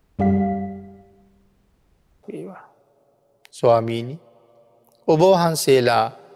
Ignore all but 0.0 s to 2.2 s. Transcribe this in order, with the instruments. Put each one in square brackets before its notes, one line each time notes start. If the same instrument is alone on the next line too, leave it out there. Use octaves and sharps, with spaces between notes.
[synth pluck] F#2 G3 G4 F5 B6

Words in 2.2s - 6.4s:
වේවා. ස්වාමීණි ඔබවහන්සේලා